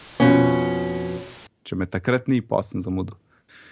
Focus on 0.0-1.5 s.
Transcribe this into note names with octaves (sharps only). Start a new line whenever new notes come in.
F2 B2 C#4